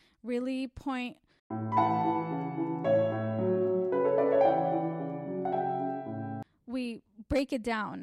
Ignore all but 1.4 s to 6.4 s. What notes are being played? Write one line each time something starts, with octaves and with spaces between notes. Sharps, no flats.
A2
B5
E3 F#5 A5
E3
C#3
E3
A2 C#5 E5
A2
F#3
F#3
C#3 B4
A4 C#5
C#3 B4 D5
C#5 E5
G5
E3 D5 F#5
E3
C#3
F#3
F#5
C#3 E5 G5
C#3
A2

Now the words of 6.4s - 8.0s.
we break it down.